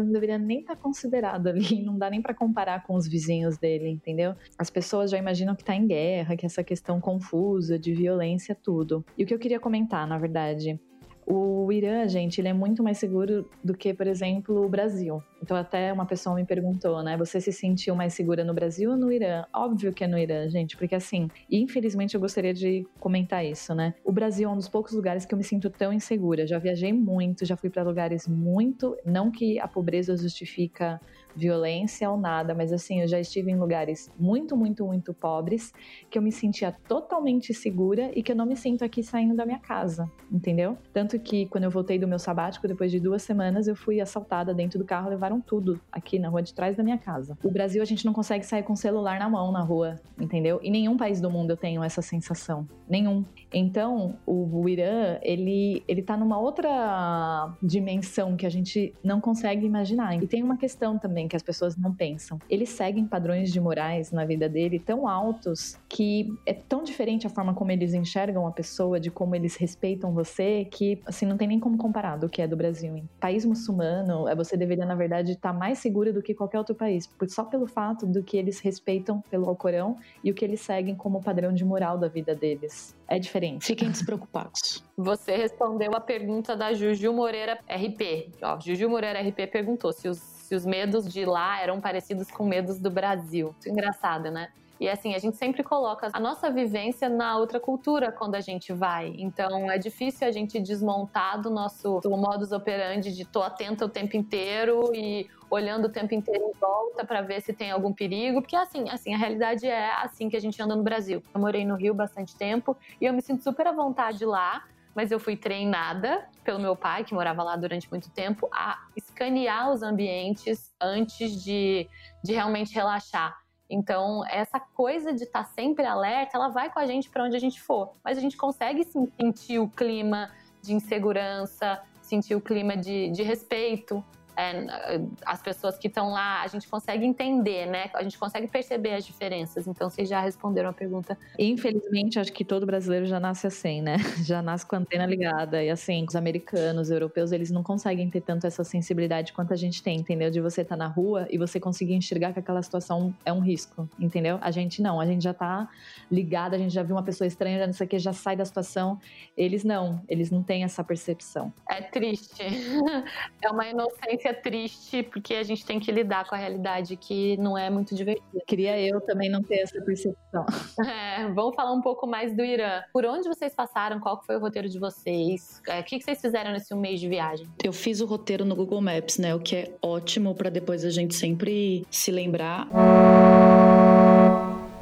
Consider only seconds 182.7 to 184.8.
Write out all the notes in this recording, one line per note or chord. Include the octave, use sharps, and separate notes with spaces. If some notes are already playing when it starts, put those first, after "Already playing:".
F#3 A3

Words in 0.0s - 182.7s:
não deveria nem estar considerado ali, não dá nem para comparar com os vizinhos dele, entendeu? As pessoas já imaginam que tá em guerra, que essa questão confusa de violência, tudo. E o que eu queria comentar, na verdade, o Irã, gente, ele é muito mais seguro do que, por exemplo, o Brasil. Então, até uma pessoa me perguntou, né? Você se sentiu mais segura no Brasil ou no Irã? Óbvio que é no Irã, gente, porque assim, infelizmente eu gostaria de comentar isso, né? O Brasil é um dos poucos lugares que eu me sinto tão insegura. Já viajei muito, já fui para lugares muito. Não que a pobreza justifica violência ou nada, mas assim, eu já estive em lugares muito, muito, muito pobres que eu me sentia totalmente segura e que eu não me sinto aqui saindo da minha casa, entendeu? Tanto que quando eu voltei do meu sabático, depois de duas semanas, eu fui assaltada dentro do carro, levaram tudo aqui na rua de trás da minha casa. O Brasil, a gente não consegue sair com o celular na mão na rua, entendeu? Em nenhum país do mundo eu tenho essa sensação. Nenhum. Então, o, o Irã, ele, ele tá numa outra dimensão que a gente não consegue imaginar. E tem uma questão também que as pessoas não pensam. Eles seguem padrões de morais na vida dele tão altos que é tão diferente a forma como eles enxergam a pessoa, de como eles respeitam você, que assim não tem nem como comparar do que é do Brasil. Em país muçulmano, é, você deveria na verdade estar mais segura do que qualquer outro país, só pelo fato do que eles respeitam pelo Alcorão e o que eles seguem como padrão de moral da vida deles. É diferente. Fiquem despreocupados. Você respondeu a pergunta da Juju Moreira RP. Ó, Juju Moreira RP perguntou se os, se os medos de lá eram parecidos com medos do Brasil. Muito engraçado, né? E assim, a gente sempre coloca a nossa vivência na outra cultura quando a gente vai. Então é difícil a gente desmontar do nosso do modus operandi de tô atenta o tempo inteiro e olhando o tempo inteiro em volta para ver se tem algum perigo, porque assim, assim, a realidade é assim que a gente anda no Brasil. Eu morei no Rio bastante tempo e eu me sinto super à vontade lá mas eu fui treinada pelo meu pai, que morava lá durante muito tempo, a escanear os ambientes antes de, de realmente relaxar. Então, essa coisa de estar tá sempre alerta, ela vai com a gente para onde a gente for. Mas a gente consegue sentir o clima de insegurança, sentir o clima de, de respeito, é, as pessoas que estão lá, a gente consegue entender, né? A gente consegue perceber as diferenças. Então, vocês já responderam a pergunta. Infelizmente, acho que todo brasileiro já nasce assim, né? Já nasce com a antena ligada. E assim, os americanos, os europeus, eles não conseguem ter tanto essa sensibilidade quanto a gente tem, entendeu? De você estar tá na rua e você conseguir enxergar que aquela situação é um risco, entendeu? A gente não, a gente já tá ligado, a gente já viu uma pessoa estranha, já não sei o que, já sai da situação. Eles não, eles não têm essa percepção. É triste. é uma inocência é triste, porque a gente tem que lidar com a realidade que não é muito divertida. Queria eu também não ter essa percepção. É, vamos falar um pouco mais do Irã. Por onde vocês passaram? Qual foi o roteiro de vocês? É, o que vocês fizeram nesse um mês de viagem? Eu fiz o roteiro no Google Maps, né? O que é ótimo para depois a gente sempre se lembrar.